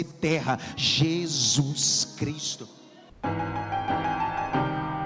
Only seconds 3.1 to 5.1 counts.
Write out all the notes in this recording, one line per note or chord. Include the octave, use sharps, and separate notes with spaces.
G#1 G#2 E3 G#5
G#5
G#5
G5
G#1 G#2 E3 G5
G#5
A5
G#5
C#2 C3 D#3 G3 G5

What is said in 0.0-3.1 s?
terra, Jesus Cristo.